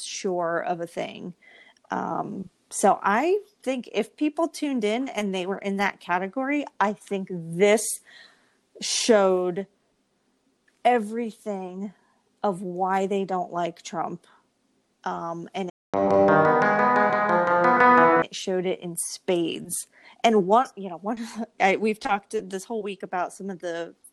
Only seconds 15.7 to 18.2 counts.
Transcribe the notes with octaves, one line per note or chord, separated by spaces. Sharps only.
G2
G2
D#3
B3
G#3
B3
G#3
G#3
F3
F3
B3
B3
E3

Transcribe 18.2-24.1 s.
it showed it in spades. And one you know one I, we've talked this whole week about some of the